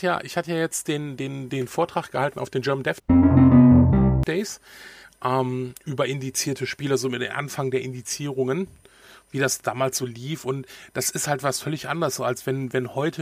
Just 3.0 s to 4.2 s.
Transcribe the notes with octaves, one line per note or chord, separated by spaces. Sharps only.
F2 C4
C#4
C3
C4
C3 B3
F2
C2 G3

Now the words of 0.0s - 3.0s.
ja, ich hatte ja jetzt den, den, den Vortrag gehalten auf den German Dev